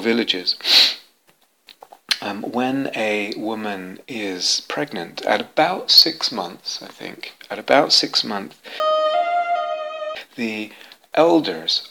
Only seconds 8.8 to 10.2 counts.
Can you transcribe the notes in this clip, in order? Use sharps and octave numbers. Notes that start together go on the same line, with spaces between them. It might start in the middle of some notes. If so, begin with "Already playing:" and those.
Already playing: D#5
F5
D#5